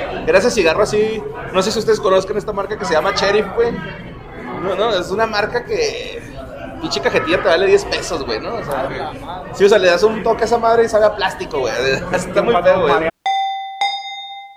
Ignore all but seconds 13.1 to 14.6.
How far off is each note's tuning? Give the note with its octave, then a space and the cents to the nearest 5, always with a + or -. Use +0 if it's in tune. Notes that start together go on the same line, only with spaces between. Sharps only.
G5 -15
G5 +25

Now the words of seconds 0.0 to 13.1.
era ese cigarro así. No sé si ustedes conozcan esta marca que se llama Cherry, güey. No, no, es una marca que. Pinche cajetilla te vale 10 pesos, güey, ¿no? O sea, sí, o sea, le das un toque a esa madre y sabe a plástico, güey. Está muy feo, güey.